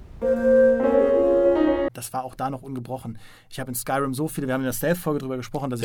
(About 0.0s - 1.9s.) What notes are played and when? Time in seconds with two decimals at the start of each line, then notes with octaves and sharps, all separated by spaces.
0.22 A#3 C5
0.37 C5
0.80 C4
0.83 C#4 A#4
0.99 G#4
1.14 F4
1.45 C#4
1.55 D#4
1.67 C#4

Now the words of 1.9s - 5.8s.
Das war auch da noch ungebrochen. Ich habe in Skyrim so viele, wir haben in der Stealth-Folge darüber gesprochen, dass ich